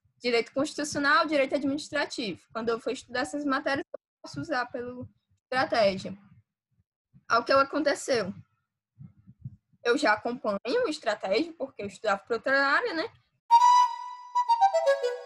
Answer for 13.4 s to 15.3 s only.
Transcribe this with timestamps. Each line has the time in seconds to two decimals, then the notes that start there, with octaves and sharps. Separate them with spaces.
13.50 A#5
13.59 B5
14.35 B5
14.48 A#5
14.61 G5
14.73 E5
14.86 C#5
15.02 B4